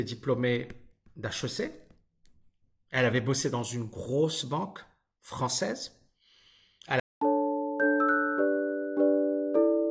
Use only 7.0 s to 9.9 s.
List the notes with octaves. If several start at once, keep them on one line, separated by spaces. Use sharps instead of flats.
D4 A4 C#5 A5
D4 A4 C#5 G6
E6
F#6
D4 G4 B4 D5
D4 G4 B4 D5
E4 A4 D5